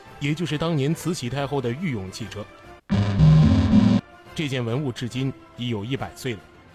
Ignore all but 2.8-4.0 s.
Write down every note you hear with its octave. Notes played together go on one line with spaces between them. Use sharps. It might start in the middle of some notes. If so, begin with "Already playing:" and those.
G#2 G3
C2 D#3
E2 G2 A3 C4
A2 F#3 G#3 B3